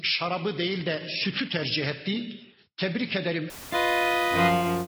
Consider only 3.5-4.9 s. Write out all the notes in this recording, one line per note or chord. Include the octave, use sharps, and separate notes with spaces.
F4 B4 D#5
F#2 F3